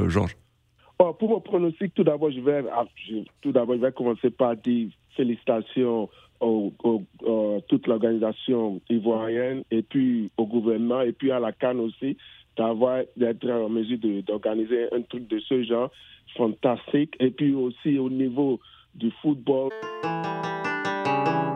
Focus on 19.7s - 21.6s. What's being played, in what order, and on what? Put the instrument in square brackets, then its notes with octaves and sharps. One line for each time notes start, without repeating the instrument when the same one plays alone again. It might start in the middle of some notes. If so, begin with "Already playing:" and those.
Already playing: [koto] A3
F4
E3
G3
G3
D4
G3
C#3
E3